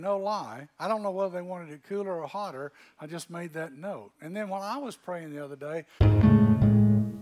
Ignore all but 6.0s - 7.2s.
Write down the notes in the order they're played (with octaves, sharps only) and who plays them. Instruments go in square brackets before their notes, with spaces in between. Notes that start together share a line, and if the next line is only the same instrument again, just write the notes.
[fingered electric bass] F2 G#2
A2 C#3 G#3 A3
A2 G#3